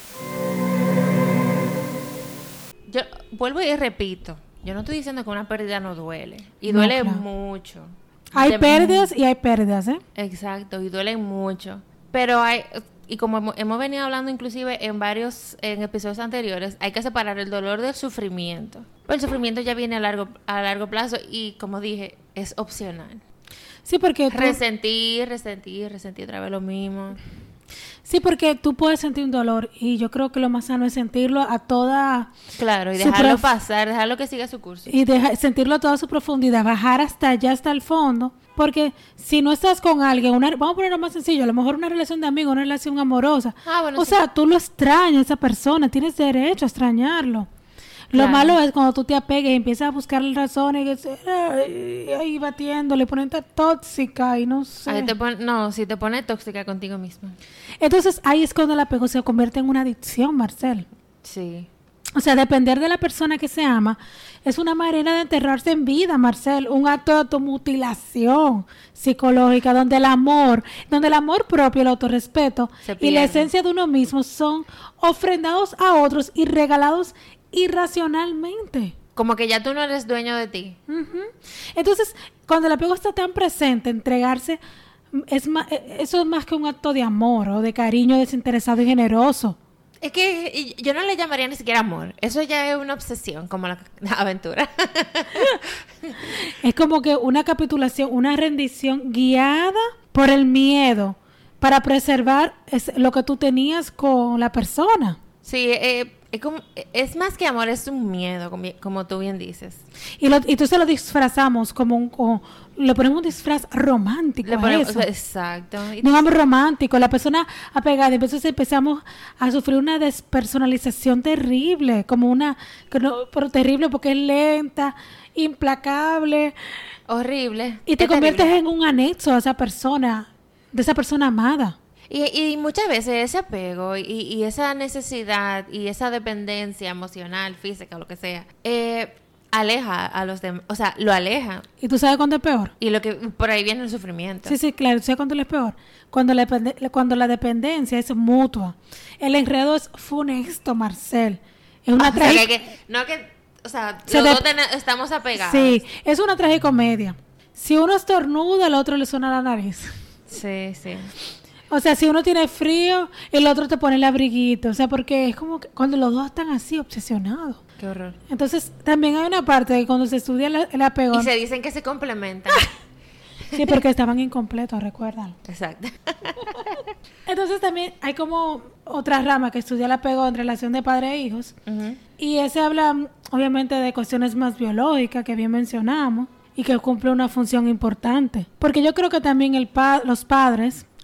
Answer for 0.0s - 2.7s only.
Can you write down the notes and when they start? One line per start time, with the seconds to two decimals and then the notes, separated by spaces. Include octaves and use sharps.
0.14 B2 D3 F#3 B3 C5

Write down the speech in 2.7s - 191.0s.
yo vuelvo y repito, yo no estoy diciendo que una pérdida no duele. Y No, duele claro. mucho. Hay De- pérdidas y hay pérdidas, ¿eh? Exacto, y duele mucho. Pero hay, y como hemos, hemos venido hablando inclusive en varios en episodios anteriores, hay que separar el dolor del sufrimiento. Pero el sufrimiento ya viene a largo, a largo plazo y como dije, es opcional. Sí, porque tú, Resentir, resentir, resentir otra vez lo mismo. Sí, porque tú puedes sentir un dolor y yo creo que lo más sano es sentirlo a toda Claro, y dejarlo pasar, dejarlo que siga su curso. y deja- sentirlo a toda su profundidad, bajar hasta allá, hasta el fondo, porque si no estás con alguien, una, vamos a ponerlo más sencillo, a lo mejor una relación de amigo, una relación amorosa, Ah, bueno, o sí. sea, tú lo extrañas a esa persona, tienes derecho a extrañarlo. Lo Claro. malo es cuando tú te apegues y empiezas a buscarle razones y ahí batiéndole, ponerte tóxica y no sé. Ahí te pon- no, si te pone tóxica contigo misma. Entonces ahí es cuando el apego se convierte en una adicción, Marcel. Sí. O sea, depender de la persona que se ama es una manera de enterrarse en vida, Marcel, un acto de automutilación psicológica donde el amor, donde el amor propio, el autorrespeto y la esencia de uno mismo son ofrendados a otros y regalados irracionalmente. Como que ya tú no eres dueño de ti. Entonces, cuando el apego está tan presente, entregarse es ma- eh, eso es más que un acto de amor o de cariño desinteresado y generoso. Es que yo no le llamaría ni siquiera amor. Eso ya es una obsesión, como la, la aventura. Es como que una capitulación, una rendición guiada por el miedo para preservar es- lo que tú tenías con la persona. sí, eh, es, como- es más que amor, es un miedo, como, como tú bien dices. Y, lo, y entonces lo disfrazamos como un, como- le ponemos un disfraz romántico Le a ponemos- eso. exacto. Un amor romántico, la persona apegada, y entonces empezamos a sufrir una despersonalización terrible, como una, que no- pero terrible porque es lenta, implacable, horrible. y te es conviertes terrible. en un anexo a esa persona, de esa persona amada. Y, y muchas veces ese apego y, y esa necesidad y esa dependencia emocional, física, lo que sea, eh, aleja a los demás. O sea, lo aleja. ¿Y tú sabes cuándo es peor? Y lo que por ahí viene el sufrimiento. Sí, sí, claro. ¿Sabes cuándo es peor? Cuando la, cuando la dependencia es mutua. El enredo es funesto, Marcel. Es una Ah, o sea, tragi- que- que- no que, o sea, Se los dos estamos apegados. Sí, es una tragicomedia. Si uno estornuda, al otro le suena la nariz. sí, sí. O sea, si uno tiene frío, el otro te pone el abriguito. O sea, porque es como que cuando los dos están así obsesionados. Qué horror. Entonces, también hay una parte de cuando se estudia el, el apego. Y se dicen que se complementan. Sí, porque estaban incompletos, recuerdan. Exacto. Entonces también hay como otra rama que estudia el apego en relación de padre e hijos. Y ese habla obviamente de cuestiones más biológicas que bien mencionamos y que cumple una función importante. Porque yo creo que también el pa- los padres